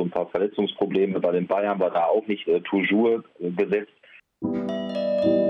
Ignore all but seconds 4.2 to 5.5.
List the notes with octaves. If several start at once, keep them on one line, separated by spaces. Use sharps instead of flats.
E3 G3 B3 E4
E5
D#5
D5
D5
E3 G3 B3 E4 D#5